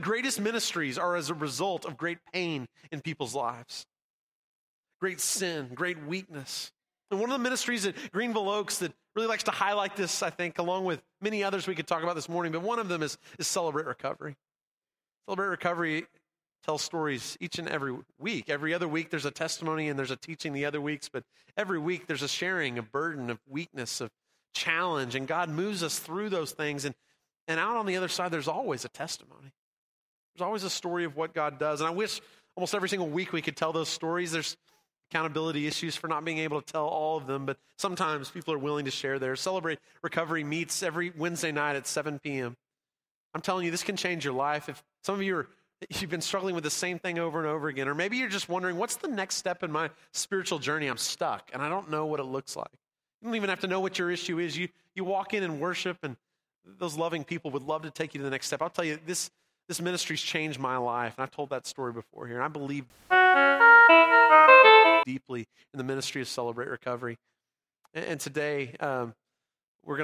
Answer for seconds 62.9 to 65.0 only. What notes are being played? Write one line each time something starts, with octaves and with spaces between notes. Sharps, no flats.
F#4
C#4
A#4
E4
A#4
D#4
C5
A4
E4